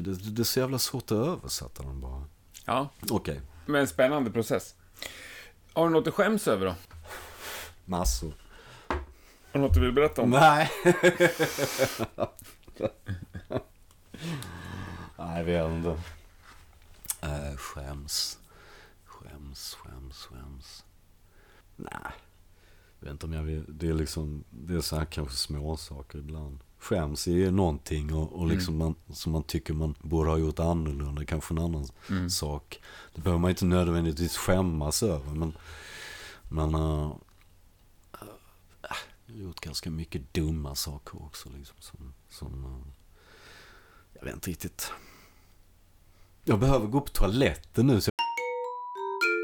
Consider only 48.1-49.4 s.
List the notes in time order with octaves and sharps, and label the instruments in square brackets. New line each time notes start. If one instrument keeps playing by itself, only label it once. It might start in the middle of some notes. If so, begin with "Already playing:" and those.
[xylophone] A#5
[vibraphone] B4 A#5 [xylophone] C#7
[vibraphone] B5
G4 A#5 B5
[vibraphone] F4 A4 [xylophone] F6 D7 D#7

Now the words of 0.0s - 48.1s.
det, det är så jävla svårt att översätta dem bara. Ja, Okej, men en spännande process. Har du något att skäms över då? massor. Har du något du vill berätta om? Nej. Nej, jag vet inte. Äh, skäms. Skäms, skäms, skäms. Nej. Jag vet inte om jag vill. Det är liksom, det är så här kanske små saker ibland. Skäms är någonting och, och liksom man, som man tycker man borde ha gjort annorlunda. Kanske en annan Mm. sak. Det behöver man inte nödvändigtvis skämmas över. Men, men jag har gjort ganska mycket dumma saker också. Liksom, som, som, äh, jag vet inte riktigt. Jag behöver gå på toaletten nu så